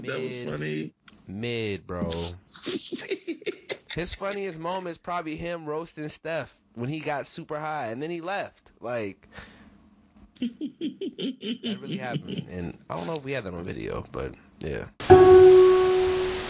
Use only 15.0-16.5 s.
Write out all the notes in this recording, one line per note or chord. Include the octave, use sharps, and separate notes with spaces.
F#4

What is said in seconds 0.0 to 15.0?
That was funny. Mid, bro. His funniest moment is probably him roasting Steph when he got super high and then he left. Like that really happened, and I don't know if we had that on video, but yeah,